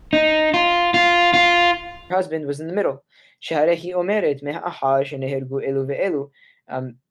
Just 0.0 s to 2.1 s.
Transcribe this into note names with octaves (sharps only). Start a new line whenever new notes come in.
D#4
F4
F4
F4